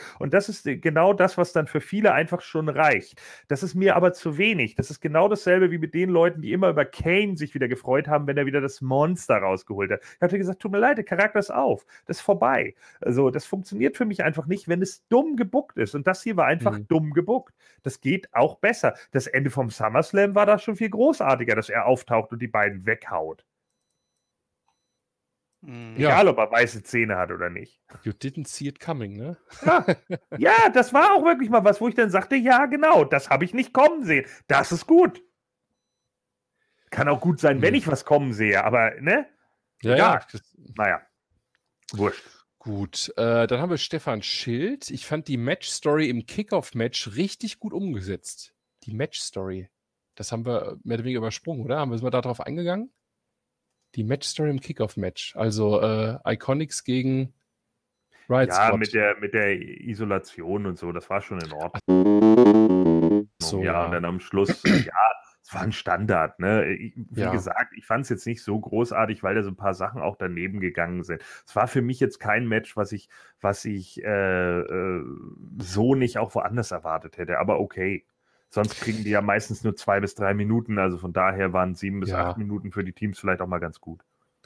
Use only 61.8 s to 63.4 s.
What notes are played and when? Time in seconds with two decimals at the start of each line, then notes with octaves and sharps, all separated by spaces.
61.88 F#2
62.05 G#2
62.21 A2
62.37 B2
62.45 G#2
62.53 A2
62.69 F#2
62.85 E2
63.01 E2
63.10 G#2